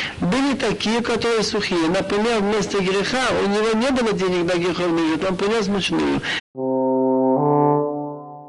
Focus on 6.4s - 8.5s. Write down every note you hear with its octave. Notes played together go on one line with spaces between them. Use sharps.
C3
D3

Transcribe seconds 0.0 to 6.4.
Были такие, которые сухие. Например, вместо греха у него не было денег на грехов мира, он принес мучную.